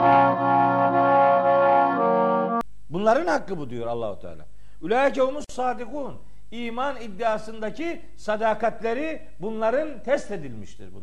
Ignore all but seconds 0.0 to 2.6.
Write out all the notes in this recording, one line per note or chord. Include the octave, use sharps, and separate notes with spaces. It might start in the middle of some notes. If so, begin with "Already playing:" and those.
Already playing: B2 F#3 C#4 F4
B2 F#3 C#4 F4
B2 F#3 C#4 F4
B2 F#3 C#4 F4
D#3 F#3 A#3
A#3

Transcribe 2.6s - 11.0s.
Bunların hakkı bu diyor Allahu Teala. Ulaike humus sadikun. İman iddiasındaki sadakatleri bunların test edilmiştir.